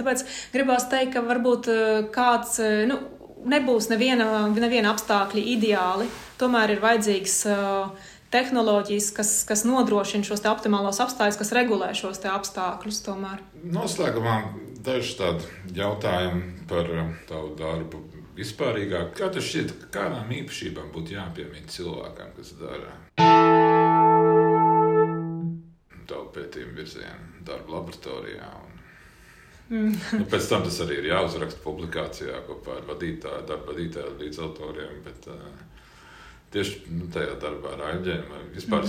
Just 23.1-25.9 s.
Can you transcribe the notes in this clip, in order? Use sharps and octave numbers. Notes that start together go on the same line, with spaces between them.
E3 A4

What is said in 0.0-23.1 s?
Tāpēc gribās teikt, ka varbūt uh, kāds uh, nu, nebūs neviena, neviena apstākļa ideāli. Tomēr ir vajadzīgs uh, tehnoloģijas, kas, kas nodrošina šos optimālos apstākļus, kas regulē šos apstākļus. Tomēr. Noslēgumā daži tādi jautājumi par um, tavu darbu. Vispārīgāk, kā tev šķiet, kādām īpašībām būtu jāpiemīt cilvēkam, kas dara